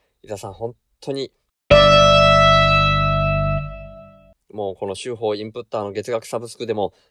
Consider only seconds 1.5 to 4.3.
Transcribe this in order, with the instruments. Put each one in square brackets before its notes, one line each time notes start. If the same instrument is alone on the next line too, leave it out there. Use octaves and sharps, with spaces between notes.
[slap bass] G1 [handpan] D5 [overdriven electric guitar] E5